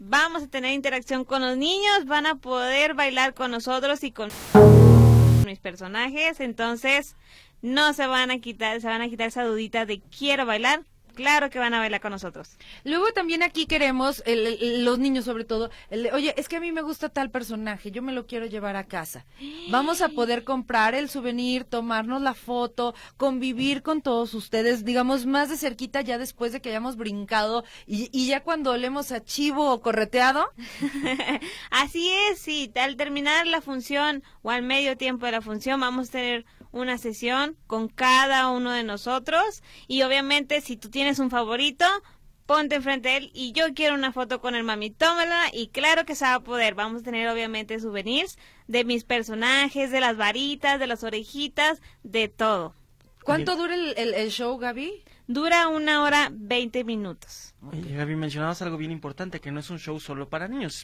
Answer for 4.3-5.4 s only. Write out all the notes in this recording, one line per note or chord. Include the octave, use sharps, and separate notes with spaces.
D#2 A#2 G#3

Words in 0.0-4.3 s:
Vamos a tener interacción con los niños, van a poder bailar con nosotros y con